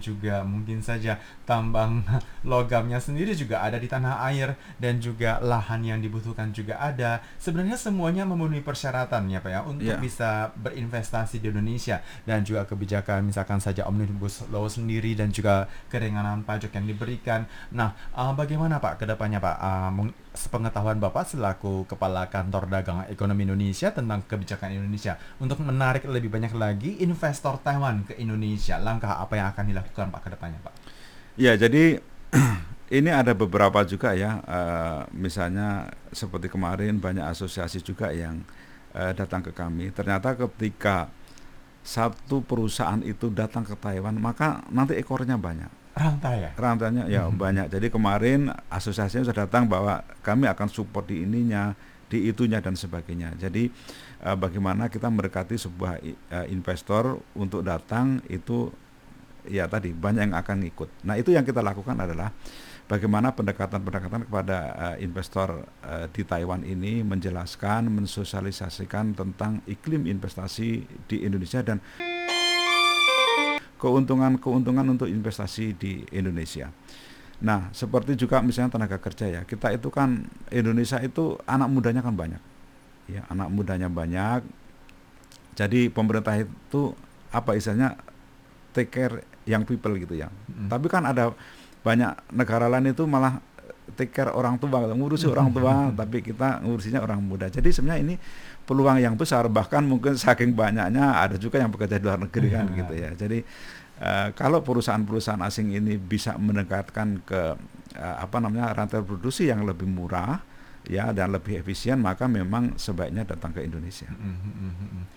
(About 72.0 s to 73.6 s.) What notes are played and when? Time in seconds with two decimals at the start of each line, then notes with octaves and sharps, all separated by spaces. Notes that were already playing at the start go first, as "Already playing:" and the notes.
Already playing: F4
72.29 C6
72.69 D6
73.08 C5
73.18 C5
73.27 A#4
73.37 D4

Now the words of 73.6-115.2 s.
keuntungan-keuntungan untuk investasi di Indonesia. Nah, seperti juga misalnya tenaga kerja ya, kita itu kan Indonesia itu anak mudanya kan banyak, ya anak mudanya banyak. Jadi pemerintah itu apa istilahnya take care young people gitu ya. Mm. Tapi kan ada banyak negara lain itu malah take care orang tua, ngurusi orang tua, tapi kita ngurusinya orang muda. Jadi sebenarnya ini peluang yang besar, bahkan mungkin saking banyaknya ada juga yang bekerja di luar negeri kan Iya. gitu ya. Jadi eh, kalau perusahaan-perusahaan asing ini bisa mendekatkan ke eh, apa namanya rantai produksi yang lebih murah ya dan lebih efisien, maka memang sebaiknya datang ke Indonesia. Mhm, mhm.